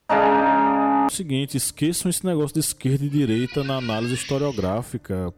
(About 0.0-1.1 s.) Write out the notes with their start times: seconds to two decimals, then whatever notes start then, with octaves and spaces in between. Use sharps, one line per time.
0.09 C#3 G#3 D4 D#4